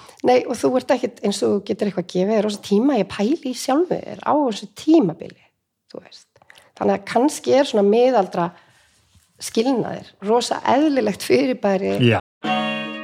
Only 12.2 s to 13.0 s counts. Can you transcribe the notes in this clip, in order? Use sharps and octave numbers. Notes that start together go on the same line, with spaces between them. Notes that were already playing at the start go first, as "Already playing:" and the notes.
D#3 A3 D#4 C#5 F#5